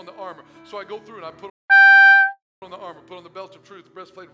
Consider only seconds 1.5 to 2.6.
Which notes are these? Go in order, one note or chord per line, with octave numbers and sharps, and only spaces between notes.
G5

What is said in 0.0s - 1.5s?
the armor. So I go through and I put